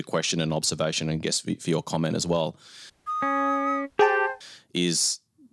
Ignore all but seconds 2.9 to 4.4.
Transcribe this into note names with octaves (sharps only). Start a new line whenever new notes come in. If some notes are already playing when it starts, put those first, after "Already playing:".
D#6
C#4
G4 G#4 C5 G5 A5